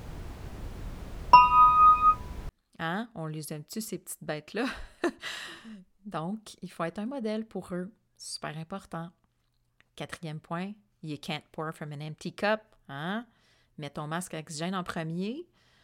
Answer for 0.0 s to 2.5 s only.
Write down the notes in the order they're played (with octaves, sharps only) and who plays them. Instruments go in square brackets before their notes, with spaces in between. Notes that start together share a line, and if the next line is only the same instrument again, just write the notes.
[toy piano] B5 [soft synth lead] D#6